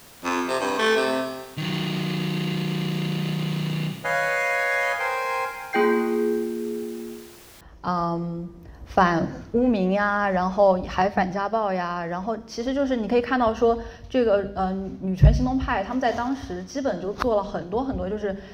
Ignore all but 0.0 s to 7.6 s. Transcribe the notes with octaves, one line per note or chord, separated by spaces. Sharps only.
F2
C3
G2
A3
C3
D#3 F#3
B4 C#5 D#5 F5 G#5
A#4 C5 G5 G#5
A#3 F4 G#4 G5 G6 C7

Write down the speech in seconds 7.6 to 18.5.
嗯。反污名呀，然后还反家暴呀，然后其实就是你可以看到说这个呃女权行动派他们在当时基本就做了很多很多，就是